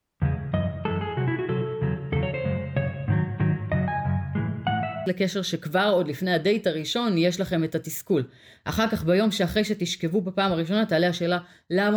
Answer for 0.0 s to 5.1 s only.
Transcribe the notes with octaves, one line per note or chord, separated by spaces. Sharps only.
E2 C#3 G#3
F#2 E3 D#5
F#2 E3 G#3 A4
G#4
C3 F#3 F#4
E4
F#4
C3 F#3 A4
E2 C#3 F#3
E2 C#3 F#3 A4
C#5
C5
F#2 C#3 G#3
F#2 C#3 C#5
G#2 D#3 F#3
G#2 D#3 F#3
F#2 C#3 F#3 D#5
G#5
F#2 C#3
A2 E3 G#3
A2 E3 G#3 F#5
E5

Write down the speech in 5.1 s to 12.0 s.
לקשר שכבר עוד לפני הדייט הראשון יש לכם את התסכול? אחר כך ביום שאחרי שתשכבו בפעם הראשונה תעלה השאלה למה